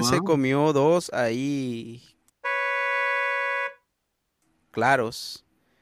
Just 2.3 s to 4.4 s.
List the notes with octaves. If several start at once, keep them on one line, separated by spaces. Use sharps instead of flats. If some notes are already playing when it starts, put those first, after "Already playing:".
B4 C#5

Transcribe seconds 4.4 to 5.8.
claros.